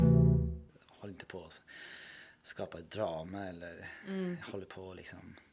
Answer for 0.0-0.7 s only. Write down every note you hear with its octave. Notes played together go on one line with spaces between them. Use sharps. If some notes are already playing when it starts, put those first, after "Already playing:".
Already playing: D2 C3 E3